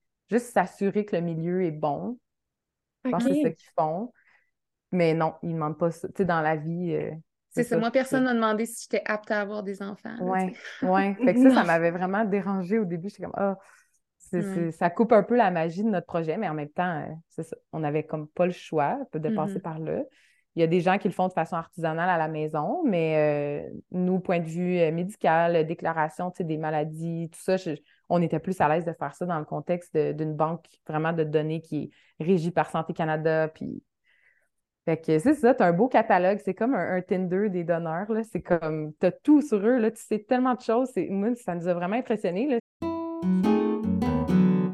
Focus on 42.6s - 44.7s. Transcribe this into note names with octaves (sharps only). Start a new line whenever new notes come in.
E4
F#3
A3 C4 D#4 F4 G#4
F#2
D#2 A3 B3
D3 E3 F#3 B3 D4